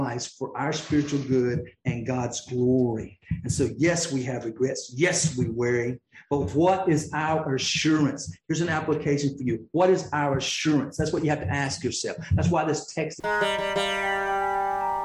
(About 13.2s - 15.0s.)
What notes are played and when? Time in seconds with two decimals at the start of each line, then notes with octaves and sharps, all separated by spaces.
13.24 G#3 A#5
13.41 G3 D#5
13.58 G3 D5
13.76 G3 F5
14.03 G5
14.28 G5
14.41 G#5
14.55 G5
14.67 G#5
14.81 A#5